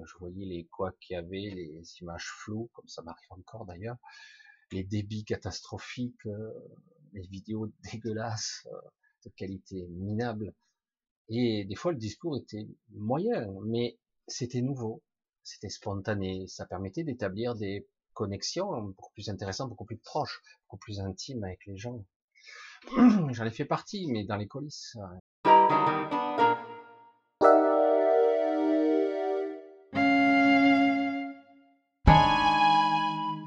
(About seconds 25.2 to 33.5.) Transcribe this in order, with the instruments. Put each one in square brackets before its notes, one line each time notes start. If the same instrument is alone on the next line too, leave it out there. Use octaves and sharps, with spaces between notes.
[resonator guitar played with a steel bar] G3 E4 G4 B4 D#5 A#5
D3 D#3 F#3 G3 D4 E4
E2 D#3 E3 G3
B3 D4
A#2 A#3 D4 A#4 F5
[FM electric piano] D#4 G4 A#4 D5 E5 F#5
[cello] C#4 F5
[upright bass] D#3 [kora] G#3 D4 C#5 [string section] G#5 [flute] B5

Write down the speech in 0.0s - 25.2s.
je voyais les quoi qu'il y avait, les images floues, comme ça m'arrive encore d'ailleurs, les débits catastrophiques, euh, les vidéos dégueulasses, euh, de qualité minable. Et des fois, le discours était moyen, mais c'était nouveau, c'était spontané, ça permettait d'établir des connexions beaucoup plus intéressantes, beaucoup plus proches, beaucoup plus intimes avec les gens. J'en ai fait partie, mais dans les coulisses, hein,